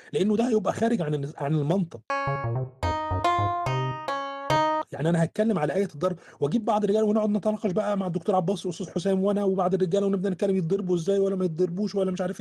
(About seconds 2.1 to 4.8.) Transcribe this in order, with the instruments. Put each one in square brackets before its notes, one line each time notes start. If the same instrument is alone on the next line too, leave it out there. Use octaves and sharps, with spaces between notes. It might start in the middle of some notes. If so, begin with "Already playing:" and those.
Already playing: [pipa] C#4
[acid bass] C#3
A#2
C3
[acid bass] F2 [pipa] D#4
[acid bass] F#2
[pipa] F4
[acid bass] G#2
[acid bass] C3 [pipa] D#4
[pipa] C#4
[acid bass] C#3 [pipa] D#4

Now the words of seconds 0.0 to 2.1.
لأنه ده هيبقى خارج عن عن المنطق.